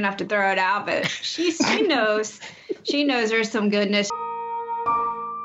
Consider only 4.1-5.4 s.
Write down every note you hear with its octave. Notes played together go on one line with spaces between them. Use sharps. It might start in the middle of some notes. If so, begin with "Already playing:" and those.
Already playing: A#4 D#6
D6